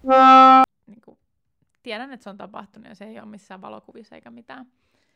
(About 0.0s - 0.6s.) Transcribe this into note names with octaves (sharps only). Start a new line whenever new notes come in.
C4